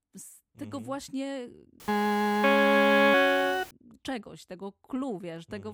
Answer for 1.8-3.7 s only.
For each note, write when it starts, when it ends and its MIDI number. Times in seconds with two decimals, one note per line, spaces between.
1.88 3.13 56
2.44 3.54 61
3.14 3.63 66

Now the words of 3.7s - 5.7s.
czegoś, tego clue, wiesz, tego Mhm.